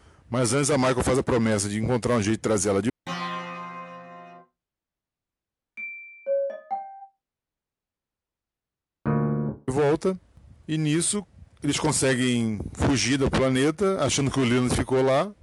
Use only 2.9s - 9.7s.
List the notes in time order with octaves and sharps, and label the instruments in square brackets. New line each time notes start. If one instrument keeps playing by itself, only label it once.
[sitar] B2 F3 C4
[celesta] D7
C#5
D#5
G5
[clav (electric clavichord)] D2 A#2 D#5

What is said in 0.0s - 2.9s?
Mas antes a Michael faz a promessa de encontrar um jeito de trazer ela de